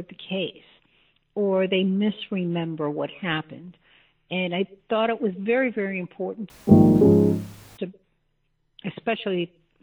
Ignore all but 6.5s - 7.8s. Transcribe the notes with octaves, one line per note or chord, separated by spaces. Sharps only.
A#1 G#2 D#3 G3
G#2 F3 G#3 C#4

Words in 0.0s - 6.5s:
the case, or they misremember what happened. And I thought it was very, very important